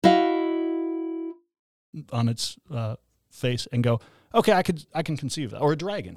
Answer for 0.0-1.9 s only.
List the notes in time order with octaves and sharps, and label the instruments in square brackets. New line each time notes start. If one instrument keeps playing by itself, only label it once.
[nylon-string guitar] E4 F#4 D#5 F5